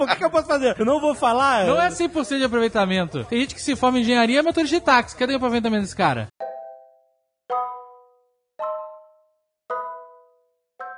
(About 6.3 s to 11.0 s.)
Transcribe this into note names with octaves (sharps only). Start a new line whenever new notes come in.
C5 E5 G5
B4 F#5 B5 D#6
D#5 A5 C6 E6
B4 E5 B5 D#6 F#6
C5 F#5 C6 E6 G6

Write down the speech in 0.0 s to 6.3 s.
O que, que eu posso fazer? Eu não vou falar. Não é 100% de aproveitamento. Tem gente que se forma em engenharia e motorista de táxi. Cadê o aproveitamento desse cara?